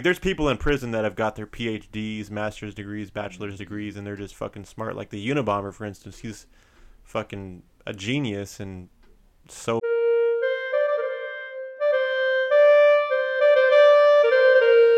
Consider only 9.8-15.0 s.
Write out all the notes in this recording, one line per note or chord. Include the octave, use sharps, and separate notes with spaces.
A#4
C5
D5
D5
A#4
C5
D5
C5
D5
C5
D5
C5
D5
A#4
C5
C5
A#4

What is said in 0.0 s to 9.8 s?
there's people in prison that have got their PhDs, master's degrees, bachelor's degrees, and they're just fucking smart. Like the Unabomber, for instance, he's fucking a genius, and so